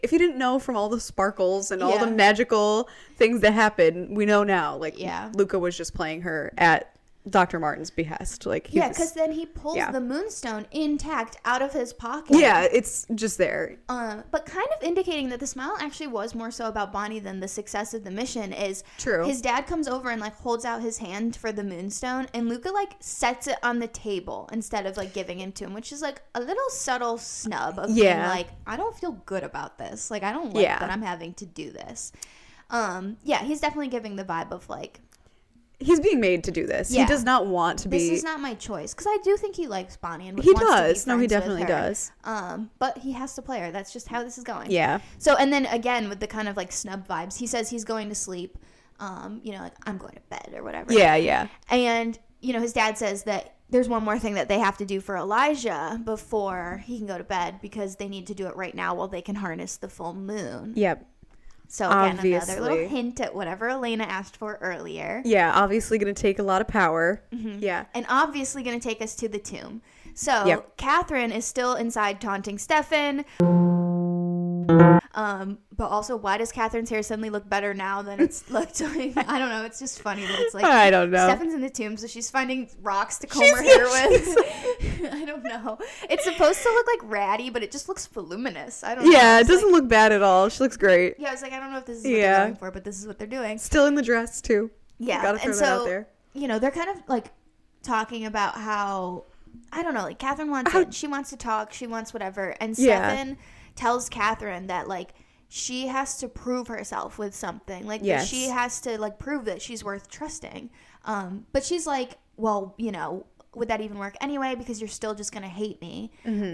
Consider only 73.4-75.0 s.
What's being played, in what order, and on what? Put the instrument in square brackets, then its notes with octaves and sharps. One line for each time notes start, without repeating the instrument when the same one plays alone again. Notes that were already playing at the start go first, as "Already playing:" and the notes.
Already playing: [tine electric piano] F3
E3
F3